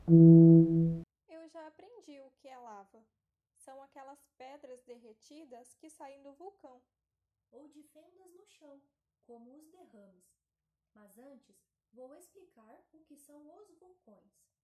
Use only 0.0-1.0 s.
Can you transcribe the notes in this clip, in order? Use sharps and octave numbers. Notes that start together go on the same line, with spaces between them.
E3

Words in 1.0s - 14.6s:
Eu já aprendi o que é lava. São aquelas pedras derretidas que saem do vulcão. Ou de fendas no chão, como os derrames. Mas antes, vou explicar o que são os vulcões.